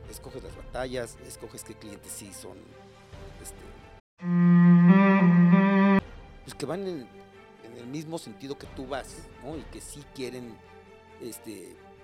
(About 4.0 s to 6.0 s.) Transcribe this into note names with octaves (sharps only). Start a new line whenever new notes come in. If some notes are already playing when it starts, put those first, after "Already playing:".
F3
G3
F3
G3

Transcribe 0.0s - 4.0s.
escoges las batallas, escoges qué clientes sí son, este,